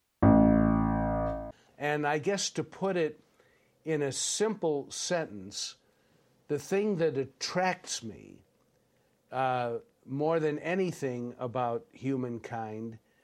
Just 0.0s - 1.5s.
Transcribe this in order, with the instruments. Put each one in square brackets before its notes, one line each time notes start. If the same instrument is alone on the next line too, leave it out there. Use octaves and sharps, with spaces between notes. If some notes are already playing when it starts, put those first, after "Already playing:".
[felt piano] A1